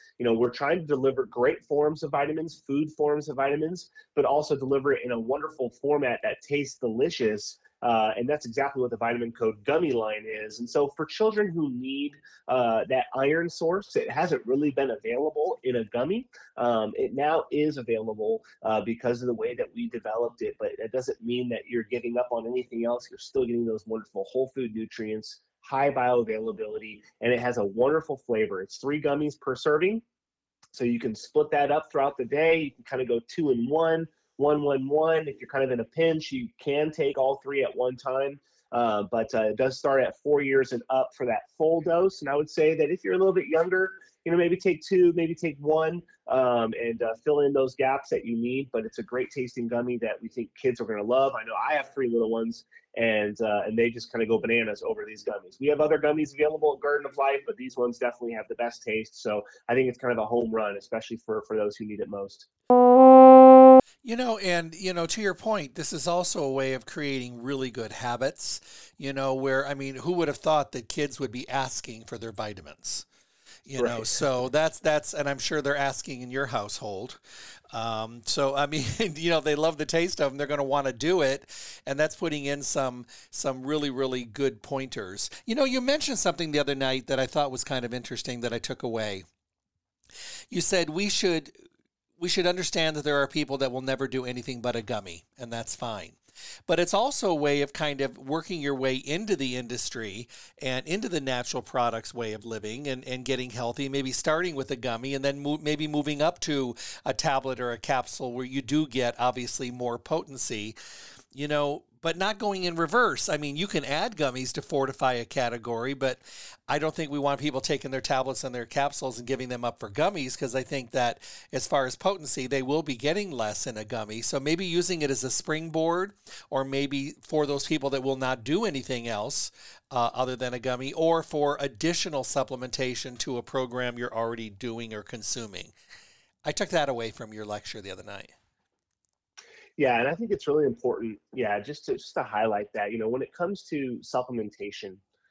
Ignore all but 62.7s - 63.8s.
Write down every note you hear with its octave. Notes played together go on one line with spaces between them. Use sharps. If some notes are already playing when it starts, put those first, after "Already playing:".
Already playing: B3
C4